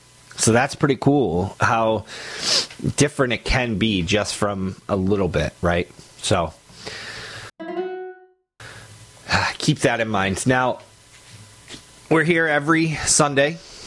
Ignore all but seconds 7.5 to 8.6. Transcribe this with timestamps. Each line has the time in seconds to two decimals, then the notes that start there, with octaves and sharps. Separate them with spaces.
7.60 E4
7.68 F4
7.77 F#4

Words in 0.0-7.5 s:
So that's pretty cool how different it can be just from a little bit, right? So